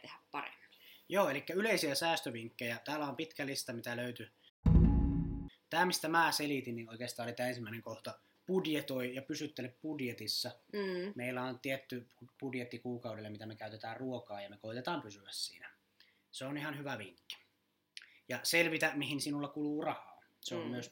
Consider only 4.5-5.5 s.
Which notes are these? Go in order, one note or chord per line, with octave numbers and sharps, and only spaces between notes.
E3
F4
C#4